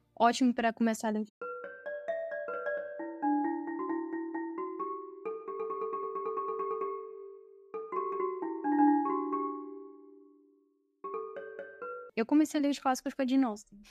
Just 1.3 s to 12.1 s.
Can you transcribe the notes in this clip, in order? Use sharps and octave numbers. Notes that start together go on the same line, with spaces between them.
B4
C#5
D5
E5
D5
B4
C#5
D5
C#5
E4
D4
E4
E4
F#4
E4
E4
E4
F#4
G4
A4
G4
A4
G4
A4
G4
A4
G4
A4
G4
A4
G4
A4
G4
A4
F#4
G4
G4
F#4
E4
D4
E4
D4
E4
G4
F#4
G4
G4
A4
C#5
C#5
B4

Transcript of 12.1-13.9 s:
Eu comecei a ler os clássicos com a Jane Austen.